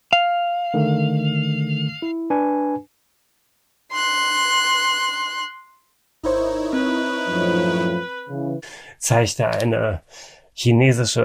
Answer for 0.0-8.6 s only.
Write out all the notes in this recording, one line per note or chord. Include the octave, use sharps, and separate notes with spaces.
F5
D3 D#3 A3
E4
D4 B4 G#5
C6 F#6
G#1 D#4 E4 A#4 C5 C#5
C4 B4
F#2 A2 F3
C#3 E3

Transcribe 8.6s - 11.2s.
zeigte eine chinesische